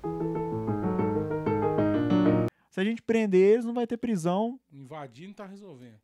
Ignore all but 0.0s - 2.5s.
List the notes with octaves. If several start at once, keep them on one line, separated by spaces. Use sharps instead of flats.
E3 G#4
E3 A4
E3 A4
A2
G#2 G#4
F#3 A4
G#2 A4
D#3
D#3 A#4
G#2 A4
D#3 G#4
G#2 D#4
A#2 D4
F#3 D4
A#2 D#4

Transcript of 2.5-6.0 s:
Se a gente prender eles, não vai ter prisão. Invadir não tá resolvendo.